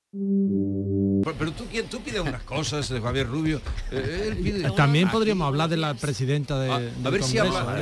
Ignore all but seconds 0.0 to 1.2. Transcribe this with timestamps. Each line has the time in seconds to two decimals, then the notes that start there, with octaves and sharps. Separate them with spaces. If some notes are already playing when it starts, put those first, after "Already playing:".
0.14 G3
0.49 G2
0.84 G2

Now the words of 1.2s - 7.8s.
Pero tú, qui- tú pides unas cosas de Javier Rubio. eh, él pide- También Aquí- podríamos hablar de la presidenta de, A- a ver si habla ¿eh?